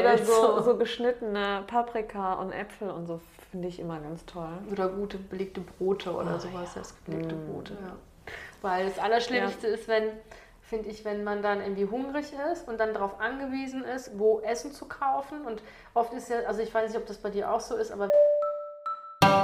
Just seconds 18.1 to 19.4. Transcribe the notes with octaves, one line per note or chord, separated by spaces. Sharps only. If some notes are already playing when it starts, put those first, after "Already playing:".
Already playing: D5
E6
E6
G3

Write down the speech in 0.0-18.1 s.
Oder so, so geschnittene Paprika und Äpfel und so finde ich immer ganz toll. Oder gute belegte Brote oder Ah, sowas, selbstgelegte Brote. Ja. Weil das Allerschlimmste ist, wenn, finde ich, wenn man dann irgendwie hungrig ist und dann darauf angewiesen ist, wo Essen zu kaufen. Und oft ist ja, also ich weiß nicht, ob das bei dir auch so ist, aber